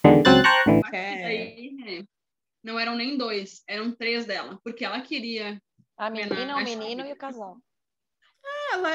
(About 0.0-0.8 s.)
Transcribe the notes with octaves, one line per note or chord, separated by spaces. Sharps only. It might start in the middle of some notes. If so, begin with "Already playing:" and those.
E2 B2 D3 D#3 G#3
C#2 F#3 C4 C5 F#6 A6
C5 G5 A5 A#5 C#6 F#6
A1 D3 E3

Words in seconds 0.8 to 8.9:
acho que é? daí né, não eram nem dois, eram três dela, porque ela queria. A menina, o menino e o casal. Ela